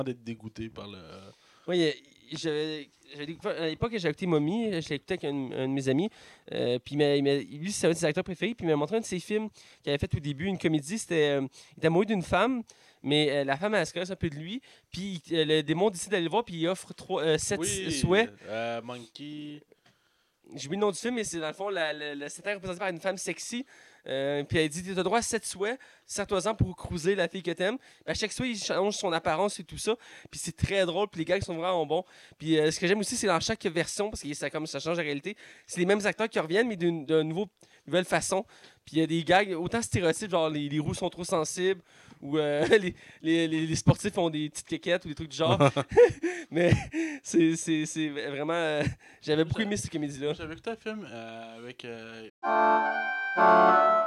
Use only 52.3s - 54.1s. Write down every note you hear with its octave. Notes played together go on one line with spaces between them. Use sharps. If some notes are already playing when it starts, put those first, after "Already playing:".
A3 D4 F4 G5
F#5
G5
F#3 A3 D4 F4 F#5
E5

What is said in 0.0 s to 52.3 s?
d'être dégoûté par le. Oui, euh, j'avais à l'époque, j'ai écouté Mommy, je l'ai écouté avec un, un de mes amis. euh, puis lui, c'est un de ses acteurs préférés. Puis il m'a montré un de ses films qu'il avait fait au début, une comédie. C'était, euh, il était amoureux d'une femme, mais euh, la femme, elle se caresse un peu de lui. Puis euh, le démon décide d'aller le voir, puis il offre trois, euh, sept Oui, souhaits. euh, Monkey. J'ai oublié le nom du film, mais c'est dans le fond, la, la, la- par une femme sexy. Euh, puis elle dit Tu as droit à 7 souhaits, sers-toi-en pour cruiser la fille que t'aimes. À chaque souhait, il change son apparence et tout ça. Puis c'est très drôle, puis les gars sont vraiment bons. Puis euh, ce que j'aime aussi, c'est dans chaque version, parce que ça, comme ça change la réalité, c'est les mêmes acteurs qui reviennent, mais d'une nouveau- nouvelle façon. Puis il y a des gags, autant stéréotypes, genre les, les roues sont trop sensibles, ou euh, les, les, les- les sportifs ont des petites quéquettes ou des trucs du genre. mais c'est c'est- c'est vraiment. euh, J'avais beaucoup aimé cette comédie-là. J'avais écouté un film euh, avec